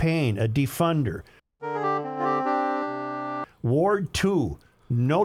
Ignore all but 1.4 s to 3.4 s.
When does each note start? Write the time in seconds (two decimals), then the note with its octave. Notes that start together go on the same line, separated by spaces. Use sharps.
1.62 D3 A#4
1.75 G#4
1.83 G4
2.04 C4
2.19 F4
2.24 G4
2.45 D4 G4
2.87 C3